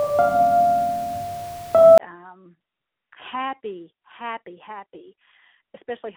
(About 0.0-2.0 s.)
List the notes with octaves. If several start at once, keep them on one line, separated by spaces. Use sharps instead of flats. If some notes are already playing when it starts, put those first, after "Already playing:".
Already playing: D5
F5
E5